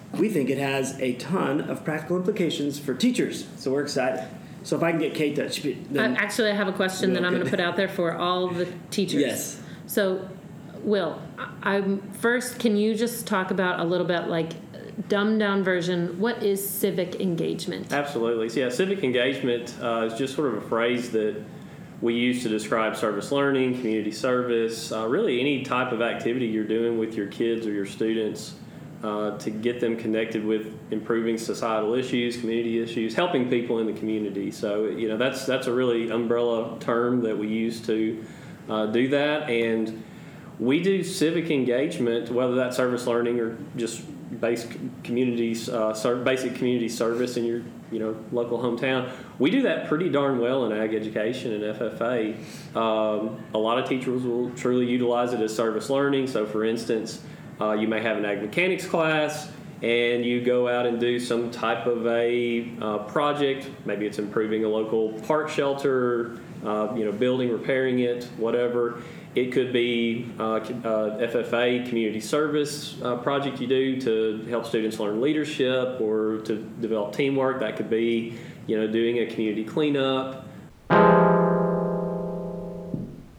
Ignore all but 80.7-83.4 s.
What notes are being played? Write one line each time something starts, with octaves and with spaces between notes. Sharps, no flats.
E3 F3 G3 G#3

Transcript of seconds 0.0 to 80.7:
we think it has a ton of practical implications for teachers. So we're excited. So if I can get Kate to sp- Uh, actually, I have a question that I'm going to put out there for all the teachers. Yes. So, Will, I- I'm first. Can you just talk about a little bit, like, dumbed down version? What is civic engagement? Absolutely. So, yeah, civic engagement uh, is just sort of a phrase that we use to describe service learning, community service, uh, really any type of activity you're doing with your kids or your students uh, to get them connected with improving societal issues, community issues, helping people in the community. So, you know, that's that's a really umbrella term that we use to uh, do that. And we do civic engagement, whether that's service learning or just basic communities, uh, basic community service in your you know local hometown. We do that pretty darn well in ag education and FFA. Um, a lot of teachers will truly utilize it as service learning. So, for instance, uh, you may have an ag mechanics class. And you go out and do some type of a uh, project. Maybe it's improving a local park shelter, uh, you know, building, repairing it, whatever. It could be uh, uh, FFA community service uh, project you do to help students learn leadership or to develop teamwork. That could be, you know, doing a community cleanup,